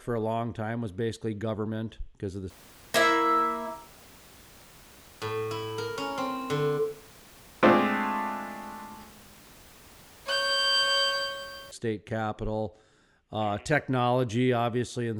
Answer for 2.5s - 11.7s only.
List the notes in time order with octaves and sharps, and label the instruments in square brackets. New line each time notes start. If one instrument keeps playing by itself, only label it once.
[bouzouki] A#3 E4 E5
[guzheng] A2
E4
A#4
C#4
C4
D3
[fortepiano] G#3 A3 C4 D4 F4
[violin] C#5 G6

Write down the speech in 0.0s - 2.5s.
for a long time was basically government because of the